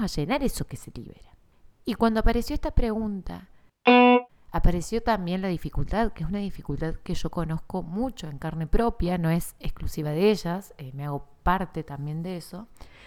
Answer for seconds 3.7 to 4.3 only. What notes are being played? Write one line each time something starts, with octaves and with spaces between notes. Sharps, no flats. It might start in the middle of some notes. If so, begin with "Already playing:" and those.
B3